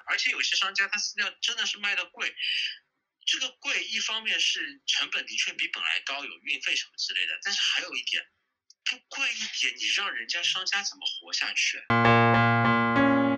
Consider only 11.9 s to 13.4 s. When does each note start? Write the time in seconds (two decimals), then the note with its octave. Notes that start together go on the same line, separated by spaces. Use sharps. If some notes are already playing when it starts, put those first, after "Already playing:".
Already playing: A#2
12.05 A#2
12.34 A#2
12.65 A#2
12.96 C#4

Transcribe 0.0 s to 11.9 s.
而且有些商家他饲料真的是卖的贵，这个贵一方面是成本的确比本来高，有运费什么之类的，但是还有一点，不贵一点，你让人家商家怎么活下去？